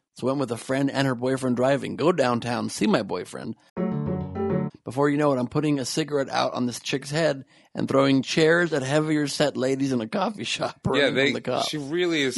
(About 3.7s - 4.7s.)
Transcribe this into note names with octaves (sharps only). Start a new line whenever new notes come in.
F#3 A3
D3
F#2 F#3
F#2
G3 A3
D3 F#3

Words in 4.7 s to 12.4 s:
Before you know it, I'm putting a cigarette out on this chick's head and throwing chairs at heavier set ladies in a coffee shop. Yeah, they. the cops. She really is.